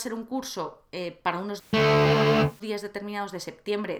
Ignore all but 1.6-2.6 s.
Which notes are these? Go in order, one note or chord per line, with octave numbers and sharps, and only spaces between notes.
D2 A3